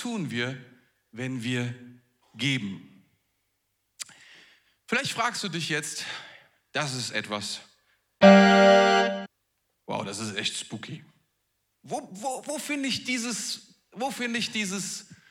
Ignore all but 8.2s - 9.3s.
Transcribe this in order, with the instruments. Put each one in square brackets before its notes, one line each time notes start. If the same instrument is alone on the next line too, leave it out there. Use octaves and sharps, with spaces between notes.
[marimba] G3 [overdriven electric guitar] A#3 [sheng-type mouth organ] G4 F5 F#6 [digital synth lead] D5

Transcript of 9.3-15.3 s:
wow, das ist echt spooky. Wo, wo, wo finde ich dieses, ich dieses